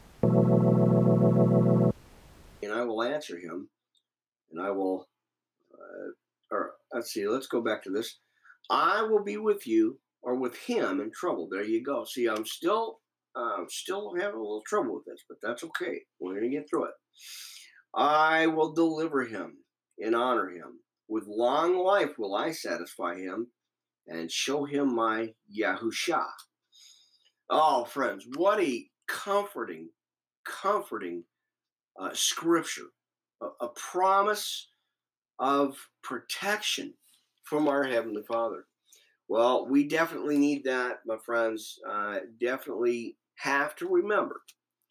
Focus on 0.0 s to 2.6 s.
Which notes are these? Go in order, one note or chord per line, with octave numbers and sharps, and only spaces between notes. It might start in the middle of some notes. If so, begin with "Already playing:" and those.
B2 E3 F#3 A3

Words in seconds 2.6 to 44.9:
and I will answer him. And I will, or let's see, let's go back to this. I will be with you or with him in trouble. There you go. See, I'm still, uh, still having a little trouble with this, but that's okay. We're going to get through it. I will deliver him and honor him. With long life will I satisfy him and show him my Yahusha. Oh, friends, what a comforting, comforting uh, scripture, a, a promise of protection from our Heavenly Father. Well, we definitely need that, my friends. Uh, definitely have to remember